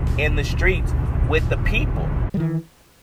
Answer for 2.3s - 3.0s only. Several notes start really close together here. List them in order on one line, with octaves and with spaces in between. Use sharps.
G3 D#3 E3